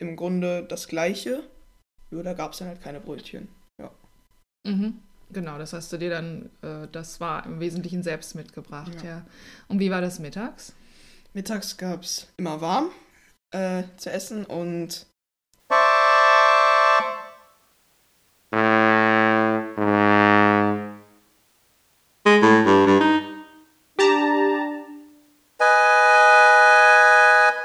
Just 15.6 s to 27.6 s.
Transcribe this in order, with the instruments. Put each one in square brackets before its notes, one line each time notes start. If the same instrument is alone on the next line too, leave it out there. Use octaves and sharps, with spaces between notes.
[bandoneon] C5 D5 E5 A5 C#6
[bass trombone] A2
G#2
[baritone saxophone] G#3
A2
G2
G2
D#4
[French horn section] D4 [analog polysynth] G4 A5 A#5
[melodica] B4 D#5 G#5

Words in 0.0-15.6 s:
im Grunde das gleiche, nur da gab es dann halt keine Brötchen. Ja. Mhm. Genau, das hast du dir dann, äh, das war im Wesentlichen selbst mitgebracht, ja. ja. Und wie war das mittags? Mittags gab es immer warm äh, zu essen und